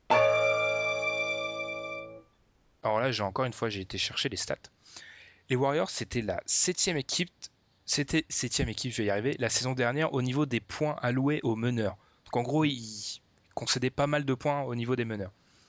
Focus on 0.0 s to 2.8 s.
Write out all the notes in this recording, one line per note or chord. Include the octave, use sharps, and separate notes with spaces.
A2 E3 C#4 D#5 A5 D6